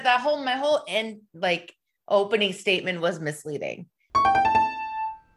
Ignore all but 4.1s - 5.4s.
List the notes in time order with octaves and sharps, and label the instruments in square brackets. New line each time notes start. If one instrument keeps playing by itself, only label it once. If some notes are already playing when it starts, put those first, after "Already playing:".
[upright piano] C#6
G5
G5
A5
A5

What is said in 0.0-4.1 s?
the whole my whole end like opening statement was misleading.